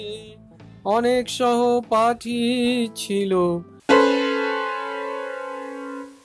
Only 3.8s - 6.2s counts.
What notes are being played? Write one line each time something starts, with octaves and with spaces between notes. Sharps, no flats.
C#4 A4 B4 C5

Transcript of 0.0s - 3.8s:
অনেক সহপাঠী ছিল